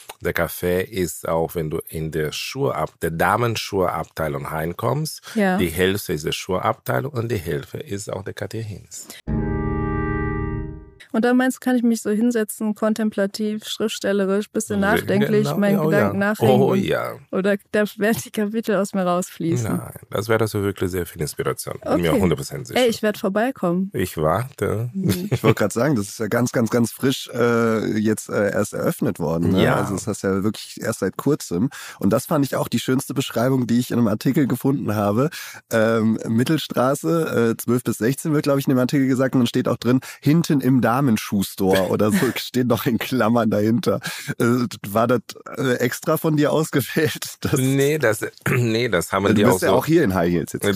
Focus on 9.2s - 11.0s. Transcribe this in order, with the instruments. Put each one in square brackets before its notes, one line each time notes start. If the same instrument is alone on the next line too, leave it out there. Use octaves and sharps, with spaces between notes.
[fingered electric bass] D#1 A1 D2 [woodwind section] G#3 D#4 G4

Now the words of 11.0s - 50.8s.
Und da meinst du, kann ich mich so hinsetzen, kontemplativ, schriftstellerisch, bisschen nachdenklich, genau, meinen oh, Gedanken ja. nachdenken. Oh ja. Oder da werden die Kapitel aus mir rausfließen. Nein, das wäre so wirklich sehr viel Inspiration. Okay. Bin mir 100% sicher. Ey, ich werde vorbeikommen kommen. Ich warte. Ich wollte gerade sagen, das ist ja ganz, ganz, ganz frisch äh, jetzt äh, erst eröffnet worden. Ne? Ja. Also das heißt ja wirklich erst seit kurzem. Und das fand ich auch die schönste Beschreibung, die ich in einem Artikel gefunden habe. Ähm, Mittelstraße, äh, 12 bis 16 wird, glaube ich, in dem Artikel gesagt. Und dann steht auch drin, hinten im Damenschuhstore oder so steht noch in Klammern dahinter. Äh, war das äh, extra von dir ausgewählt? Das, nee, das, nee, das haben du die bist auch ja so. auch hier in High Heels jetzt.